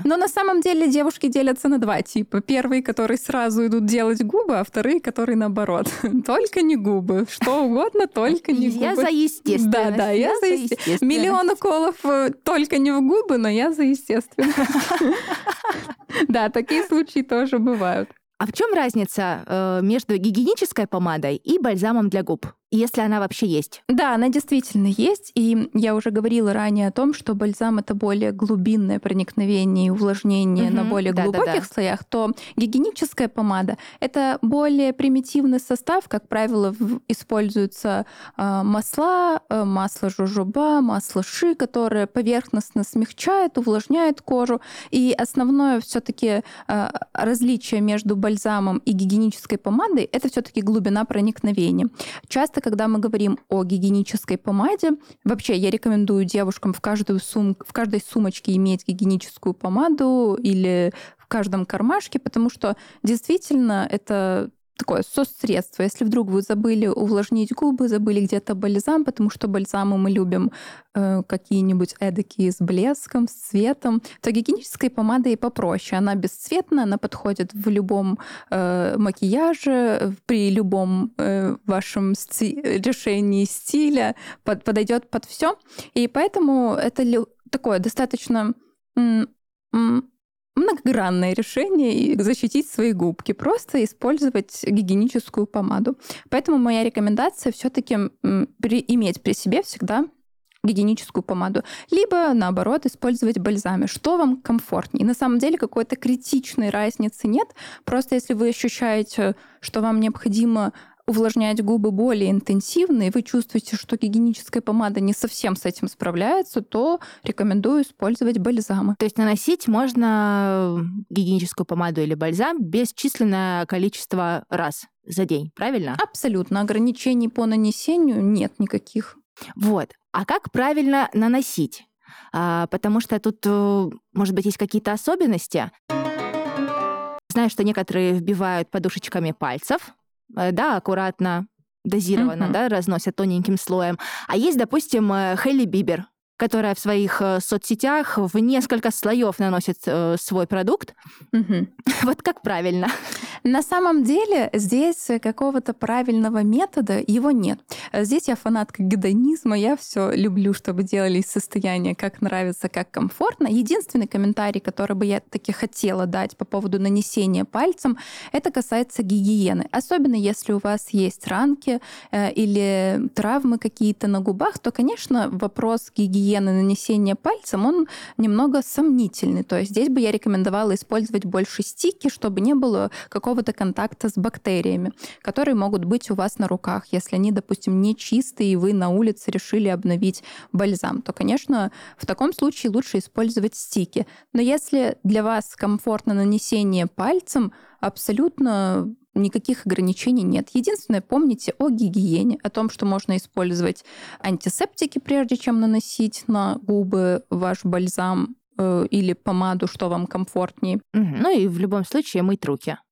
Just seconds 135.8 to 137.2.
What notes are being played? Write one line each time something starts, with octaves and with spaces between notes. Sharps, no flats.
C#3 D#4
D#4
F3 G#3 B3
D#4
D#3 D4
C#4
D4
G3 C4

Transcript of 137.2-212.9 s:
Знаю, что некоторые вбивают подушечками пальцев, э, да, аккуратно, дозированно, mm-hmm. да, разносят тоненьким слоем. А есть, допустим, э, Хелли Бибер, которая в своих соцсетях в несколько слоев наносит свой продукт. Mm-hmm. Вот как правильно? На самом деле здесь какого-то правильного метода его нет. Здесь я фанатка гедонизма, я все люблю, чтобы делали из состояния как нравится, как комфортно. Единственный комментарий, который бы я таки хотела дать по поводу нанесения пальцем, это касается гигиены. Особенно если у вас есть ранки э, или травмы какие-то на губах, то, конечно, вопрос гигиены нанесения пальцем, он немного сомнительный. То есть здесь бы я рекомендовала использовать больше стики, чтобы не было какого какого-то контакта с бактериями, которые могут быть у вас на руках. Если они, допустим, не чистые, и вы на улице решили обновить бальзам, то, конечно, в таком случае лучше использовать стики. Но если для вас комфортно нанесение пальцем, абсолютно никаких ограничений нет. Единственное, помните о гигиене, о том, что можно использовать антисептики, прежде чем наносить на губы ваш бальзам э, или помаду, что вам комфортнее. Ну и в любом случае мыть руки.